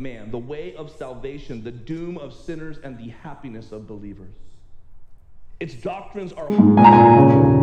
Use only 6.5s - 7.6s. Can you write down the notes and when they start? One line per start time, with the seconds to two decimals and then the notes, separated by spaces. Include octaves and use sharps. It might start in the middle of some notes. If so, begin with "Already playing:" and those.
Already playing: G#3
6.58 G#2
6.77 A#2 G#5
6.84 A#5
6.93 A#2 G#5
7.17 C#3
7.35 D#2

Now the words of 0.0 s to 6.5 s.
man, the way of salvation, the doom of sinners, and the happiness of believers. Its doctrines are